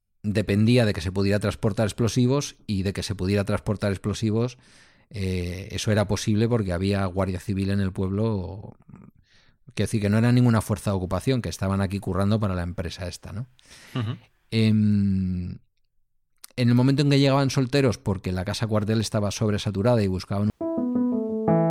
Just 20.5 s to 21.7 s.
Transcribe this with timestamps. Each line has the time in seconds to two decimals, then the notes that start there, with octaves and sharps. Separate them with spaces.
20.61 E4
20.77 B3
20.95 B3
21.12 A3
21.29 A3
21.48 E3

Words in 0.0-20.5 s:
dependía de que se pudiera transportar explosivos y de que se pudiera transportar explosivos. Eh, eso era posible porque había Guardia Civil en el pueblo Quiero decir que no era ninguna fuerza de ocupación, que estaban aquí currando para la empresa esta, ¿no? Uh -huh. eh, en el momento en que llegaban solteros, porque la casa cuartel estaba sobresaturada y buscaban